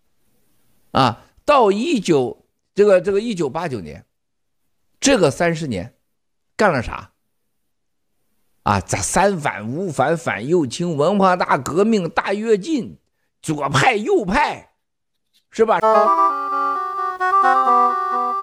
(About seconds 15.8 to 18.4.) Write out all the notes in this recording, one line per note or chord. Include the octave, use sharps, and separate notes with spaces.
A3 A4
G#3 G#4
E4 G4
G4
C#4
C#4
F#4
F#4
F#4
G4
C4 F#4
G4
B3 G4
F#4
B3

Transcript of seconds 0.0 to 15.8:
啊，到一九。这个这个一九八九年，这个三十年，干了啥？啊，咱三反五反反右倾，文化大革命，大跃进，左派右派，是吧？